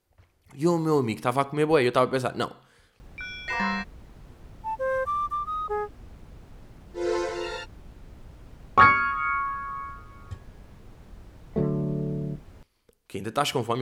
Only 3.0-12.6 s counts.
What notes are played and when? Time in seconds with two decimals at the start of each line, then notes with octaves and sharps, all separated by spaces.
3.18 F#6 D7
3.48 A#3 B4 F#5 A#6 C7 E7
3.60 G3 C5 E6 A6
4.64 A5
4.79 C5
5.07 D6
5.31 D6
5.46 D#6
5.69 G#4
6.92 F4 A4 B4 C5
7.30 A5 A#5 F6
8.78 C#6 D#6 F6 G#6 C#7
11.56 D3 F3 F#3 A3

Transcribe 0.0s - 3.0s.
E o meu amigo estava a comer e eu estava a pensar, não,